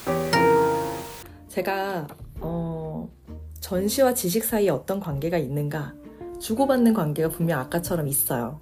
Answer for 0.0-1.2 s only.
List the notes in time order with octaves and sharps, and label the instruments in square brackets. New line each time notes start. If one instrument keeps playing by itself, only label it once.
[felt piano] E2 G4 C#5
[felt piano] F2 C#3 E3 [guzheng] A#4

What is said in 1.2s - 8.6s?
제가 어, 전시와 지식 사이에 어떤 관계가 있는가 주고받는 관계가 분명 아까처럼 있어요.